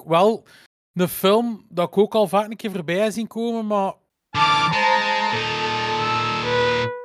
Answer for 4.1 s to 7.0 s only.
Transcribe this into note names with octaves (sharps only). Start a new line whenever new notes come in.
D3 E3 A5 D6 F6
G#3 C5 A5 A#5
A#2 D#4 A4
E6
B4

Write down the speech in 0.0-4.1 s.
Wel, een film dat ik ook al vaak een keer voorbij heb zien komen, maar